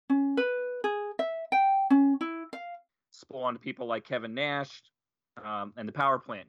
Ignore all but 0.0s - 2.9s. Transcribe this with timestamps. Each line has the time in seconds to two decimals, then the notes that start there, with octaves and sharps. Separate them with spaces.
0.10 C#4
0.37 B4
0.84 G#4
1.19 E5
1.52 G5
1.90 C#4
2.21 E4
2.53 F5